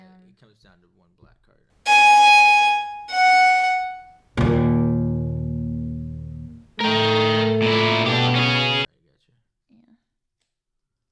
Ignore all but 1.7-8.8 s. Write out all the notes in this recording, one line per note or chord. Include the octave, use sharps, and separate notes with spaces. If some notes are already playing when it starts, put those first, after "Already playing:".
G#5
F#5
D#2 A#2
A2 A3 A#4 G5
A#2 E4
B2 D4 G4
C#4 G#4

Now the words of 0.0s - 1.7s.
Down. It comes down to one black card.